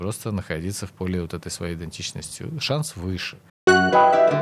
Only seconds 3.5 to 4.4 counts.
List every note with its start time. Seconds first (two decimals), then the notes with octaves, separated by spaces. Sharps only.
3.67 F#2 F#4 F#6
3.92 F#3 E4 B4 D#5 G5
4.12 E4 G4 E5
4.27 D3 A3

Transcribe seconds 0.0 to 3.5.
просто находиться в поле вот этой своей идентичности. Шанс выше.